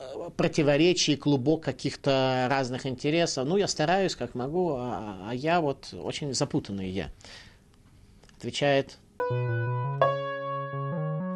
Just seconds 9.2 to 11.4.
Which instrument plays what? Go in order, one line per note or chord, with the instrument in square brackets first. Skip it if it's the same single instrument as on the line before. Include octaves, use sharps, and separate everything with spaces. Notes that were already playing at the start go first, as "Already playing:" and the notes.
Already playing: [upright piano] B4
[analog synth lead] B2
A#2
B2
C#3
[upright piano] C#5
[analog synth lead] C#3
F3
D#3
F#3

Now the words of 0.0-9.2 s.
противоречий, клубок каких-то разных интересов. Ну, я стараюсь, как могу, а, а я вот очень запутанный я. Отвечает